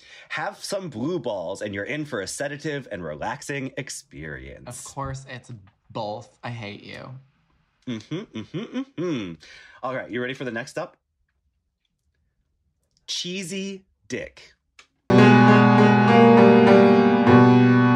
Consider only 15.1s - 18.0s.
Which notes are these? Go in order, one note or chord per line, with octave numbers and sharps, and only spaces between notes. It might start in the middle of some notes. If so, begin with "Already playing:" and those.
Already playing: B2 G3
G#3
G#3
G#3
A#3
G3
G3
B2 G3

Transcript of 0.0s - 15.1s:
Have some blue balls and you're in for a sedative and relaxing experience. Of course, it's both. I hate you. Hmm. All right, you ready for the next up? Cheesy dick.